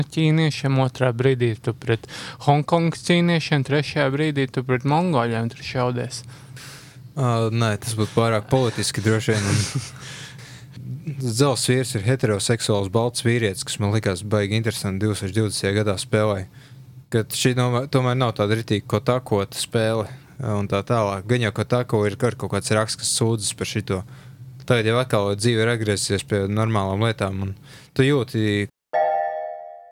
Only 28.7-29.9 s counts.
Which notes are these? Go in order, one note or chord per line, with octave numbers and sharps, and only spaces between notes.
B4 D#5 F5 G5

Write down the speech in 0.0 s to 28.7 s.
ķīniešiem, otrā brīdī tu pret Hongkongas ķīniešiem, trešajā brīdī tu pret mongoļiem tur šaudies. Uh, nē, tas būtu pārāk politiski droši vien. Zelts vīrs ir heteroseksuāls balts vīrietis, kas man likās baigi interesanti 2020. gadā spēlē. Kad šī tomēr nav tāda ritīga kotakota spēle un tā tālāk. Gan jau kotako ir kaut kāds raksts, kas sūdzas par šito. Tagad jau atkal dzīve ir atgriezusies pie normālām lietām. Un, tu jūti,